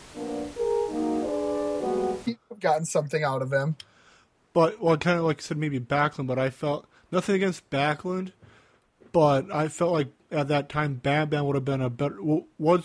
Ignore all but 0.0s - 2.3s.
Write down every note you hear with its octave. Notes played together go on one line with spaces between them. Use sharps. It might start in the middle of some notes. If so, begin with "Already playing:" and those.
A#2 F3 A#3 B3 D4
G#4 A#4
F#3 G#3 A#3 D#4
D4 G#4 B4 C5 D5
F3 G3 G#3 A#3 B3 F#4